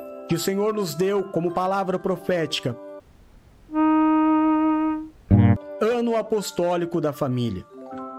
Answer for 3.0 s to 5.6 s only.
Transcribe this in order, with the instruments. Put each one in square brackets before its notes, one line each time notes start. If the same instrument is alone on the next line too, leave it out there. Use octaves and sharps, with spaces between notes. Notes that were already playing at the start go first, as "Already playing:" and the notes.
[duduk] D#4
[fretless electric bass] G2 A#2